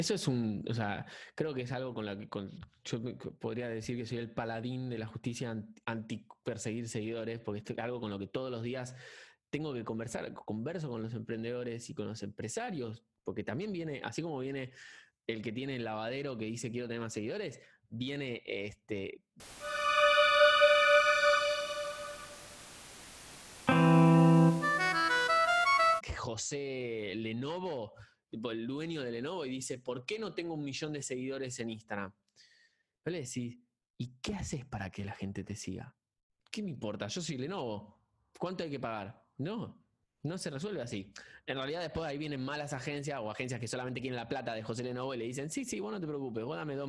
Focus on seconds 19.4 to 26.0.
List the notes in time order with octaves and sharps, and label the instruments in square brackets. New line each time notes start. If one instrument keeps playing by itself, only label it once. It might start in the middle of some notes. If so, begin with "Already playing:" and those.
[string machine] D5 D6 D#6 F#6
[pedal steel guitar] E3 C4
[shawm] D5
F#4
E4
B4
E5
F5
C#6
E5